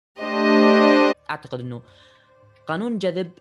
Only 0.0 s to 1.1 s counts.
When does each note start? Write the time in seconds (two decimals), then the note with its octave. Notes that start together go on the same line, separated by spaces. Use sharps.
0.21 A3 D4 G4 C5 D#5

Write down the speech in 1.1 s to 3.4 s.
أعتقد إنه قانون الجذب